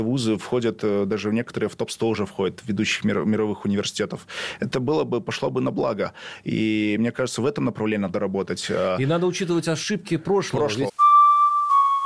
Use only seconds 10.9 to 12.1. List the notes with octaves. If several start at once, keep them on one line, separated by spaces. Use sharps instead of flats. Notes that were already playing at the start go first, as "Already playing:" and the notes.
D6
C#6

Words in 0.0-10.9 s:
вузы входят, э, даже в некоторые в топ-100 уже входят, ведущих мировых университетов это было бы, пошло бы на благо. И мне кажется, в этом направлении надо работать. А и надо учитывать ошибки прошлого. прошлого.